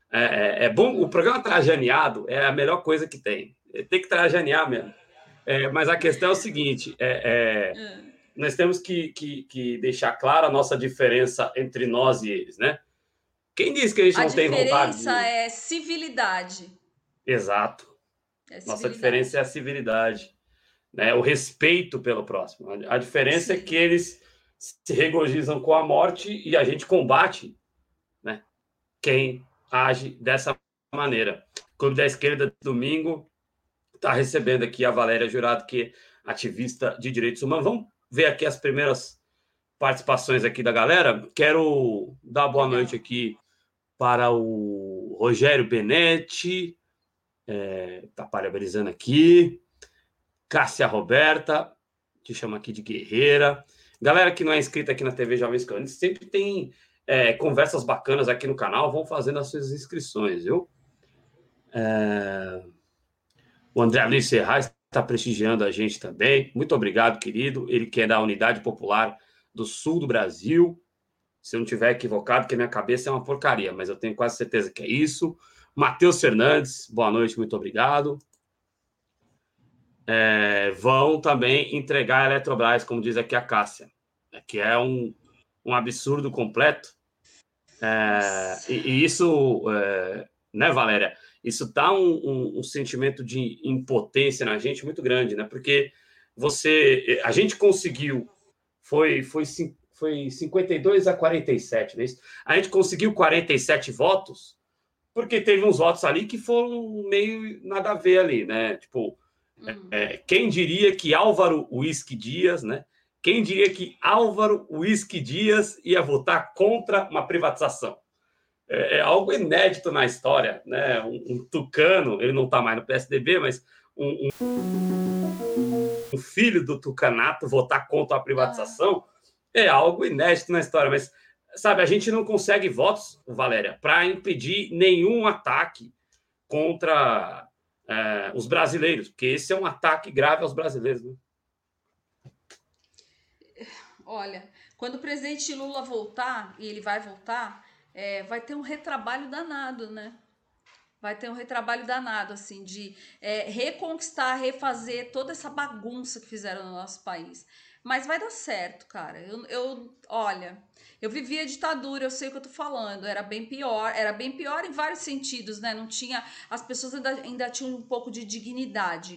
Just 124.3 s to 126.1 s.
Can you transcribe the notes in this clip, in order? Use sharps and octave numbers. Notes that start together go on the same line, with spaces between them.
B3
F#3
F#3
F#3
F#3
E4
A#3
B2
A#3